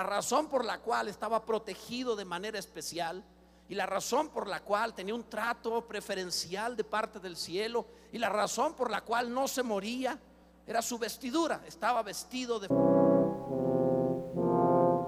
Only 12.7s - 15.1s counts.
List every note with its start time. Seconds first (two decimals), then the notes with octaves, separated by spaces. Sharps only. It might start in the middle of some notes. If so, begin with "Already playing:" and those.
Already playing: C2 C3 E3 C#4
13.46 E2 C3 F3
14.34 E2 C3 F3 A#3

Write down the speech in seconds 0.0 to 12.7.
razón por la cual estaba protegido de manera especial y la razón por la cual tenía un trato preferencial de parte del cielo y la razón por la cual no se moría era su vestidura. Estaba vestido de